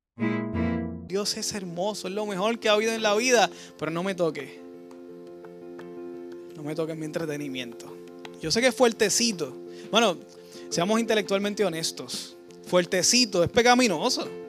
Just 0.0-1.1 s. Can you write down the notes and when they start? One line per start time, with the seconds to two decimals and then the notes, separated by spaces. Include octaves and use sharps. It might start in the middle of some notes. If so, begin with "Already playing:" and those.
0.19 A#2 G#3 E4
0.54 F2 E3 A#3 E4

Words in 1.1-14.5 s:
Dios es hermoso, es lo mejor que ha habido en la vida, pero no me toque. No me toque mi entretenimiento. Yo sé que es fuertecito. Bueno, seamos intelectualmente honestos. Fuertecito es pecaminoso.